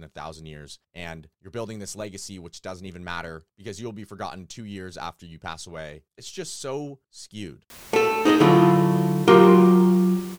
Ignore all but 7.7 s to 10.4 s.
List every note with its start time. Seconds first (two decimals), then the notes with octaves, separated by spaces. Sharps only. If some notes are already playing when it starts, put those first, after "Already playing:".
7.93 A3 A4
8.25 D#4 G#4 C5 D#5
8.40 D3 F#3 A3 E4 F4
9.28 F#3 F4 G4 A#4 C6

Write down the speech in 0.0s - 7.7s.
in a thousand years. And you're building this legacy, which doesn't even matter because you'll be forgotten two years after you pass away. It's just so skewed.